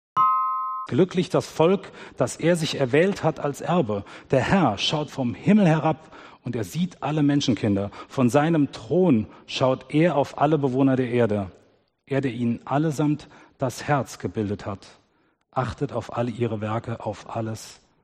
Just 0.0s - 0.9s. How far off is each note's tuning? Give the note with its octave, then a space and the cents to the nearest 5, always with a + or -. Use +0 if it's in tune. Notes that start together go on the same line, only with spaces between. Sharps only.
C6 +0 D#6 +40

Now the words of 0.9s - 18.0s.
Glücklich das Volk, das er sich erwählt hat als Erbe. Der Herr schaut vom Himmel herab und er sieht alle Menschenkinder. Von seinem Thron schaut er auf alle Bewohner der Erde. Er, der ihnen allesamt das Herz gebildet hat, achtet auf alle ihre Werke, auf alles,